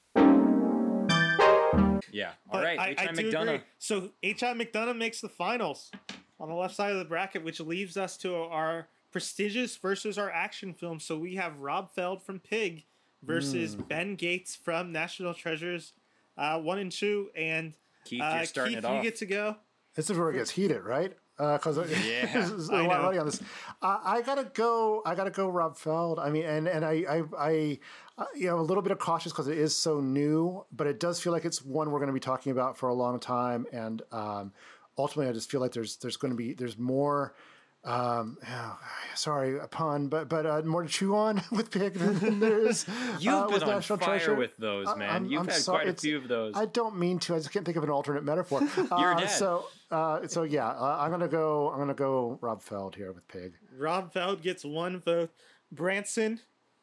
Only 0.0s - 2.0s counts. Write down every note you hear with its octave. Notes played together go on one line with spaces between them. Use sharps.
G3 A3 A#3 C4 C#4 D#4
E3 D6 G6 A6
G4 G#4 A#4 C5 C#5 D#5
D#2 G3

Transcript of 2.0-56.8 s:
Yeah. All But right, I, H. I. I McDunnough. agree. So H.I. McDunnough makes the finals on the left side of the bracket, which leaves us to our prestigious versus our action film. So we have Rob Feld from Pig versus Hmm. Ben Gates from National Treasures, uh, one and two. And Keith, uh, you're starting Keith, it off. you get to go. This is where it gets heated, right? Because Yeah, there's a I lot on this. Uh, I gotta go. I gotta go. Rob Feld. I mean, and and I I, I uh, you know a little bit of cautious because it is so new, but it does feel like it's one we're going to be talking about for a long time. And um, ultimately, I just feel like there's there's going to be there's more. Um, oh, sorry, a pun, but but uh, more to chew on with Pig than there is. You've uh, been with on National fire Treasure. with those, I- man. I'm- You've I'm had sorry, quite a it's- few of those. I don't mean to. I just can't think of an alternate metaphor. You're dead. So, uh, so yeah, uh, I'm gonna go. I'm gonna go Rob Feld here with Pig. Rob Feld gets one vote. Branson,